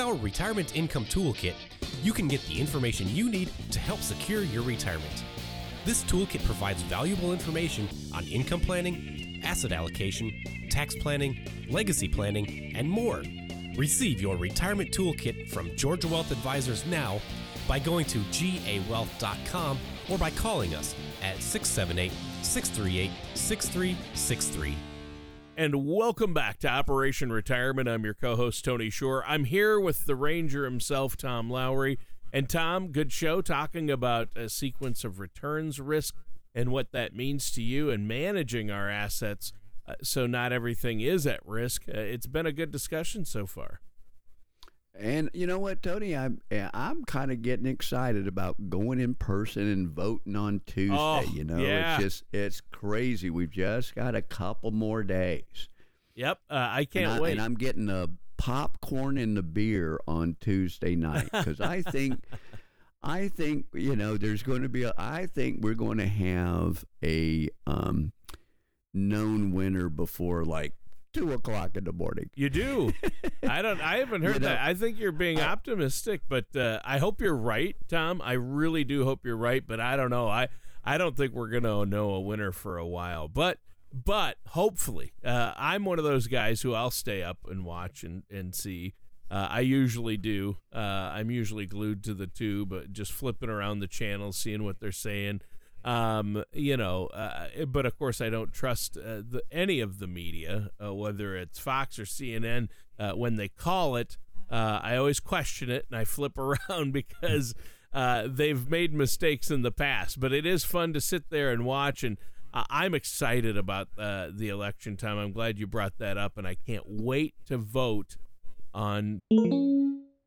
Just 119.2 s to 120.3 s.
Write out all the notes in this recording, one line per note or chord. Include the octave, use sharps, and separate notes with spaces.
A3
A#4
F3
C#4